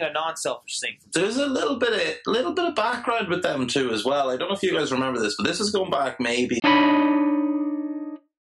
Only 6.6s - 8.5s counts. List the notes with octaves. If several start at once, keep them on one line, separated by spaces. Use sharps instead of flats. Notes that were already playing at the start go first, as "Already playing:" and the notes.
D4 D#4 C#5 D#5 F#5 B5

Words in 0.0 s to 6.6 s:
and a non-selfish thing. From There's a little bit of little bit of background with them too as well. I don't know if you guys remember this, but this is going back maybe